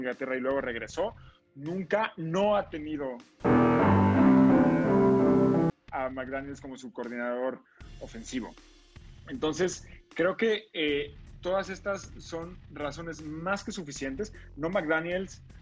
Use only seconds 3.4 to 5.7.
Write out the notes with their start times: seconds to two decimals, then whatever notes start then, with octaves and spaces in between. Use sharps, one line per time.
3.45 E1 E2 D3
3.79 G1 G2 D3
4.14 C2 C3 G3 D4
4.49 E2 D3 C4
4.84 D2 C3 G3
5.19 E2 C3 G3 D4 A4
5.54 E3